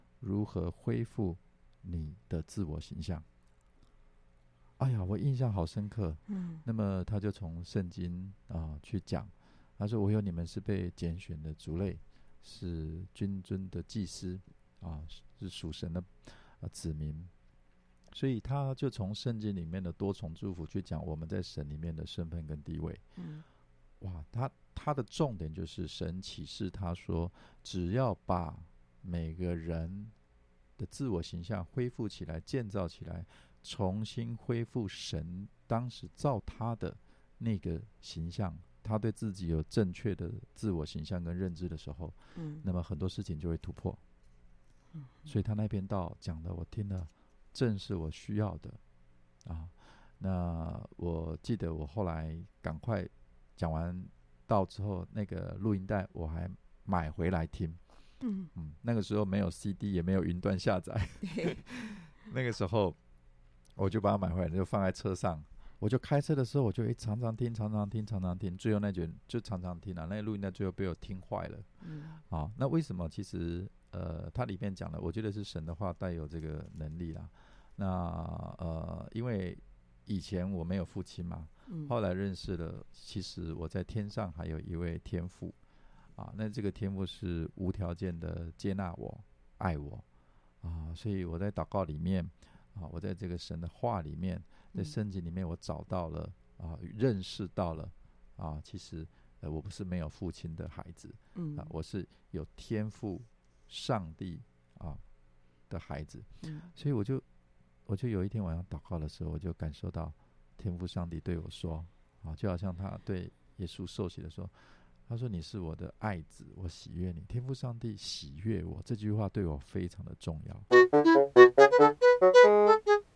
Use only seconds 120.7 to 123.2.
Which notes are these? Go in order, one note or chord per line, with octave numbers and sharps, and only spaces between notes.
B2 F#4
D3
E4
C#3
B2 F#4
C#3 G#4
B4
D3 A4
B4
F#3
B4
G#3
A4
G#4